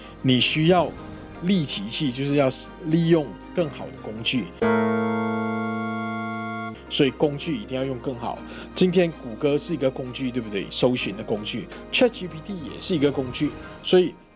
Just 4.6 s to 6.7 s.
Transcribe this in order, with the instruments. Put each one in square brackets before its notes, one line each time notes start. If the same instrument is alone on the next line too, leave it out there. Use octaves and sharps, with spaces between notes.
[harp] A2 [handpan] A#4 E5 [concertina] F5 C#6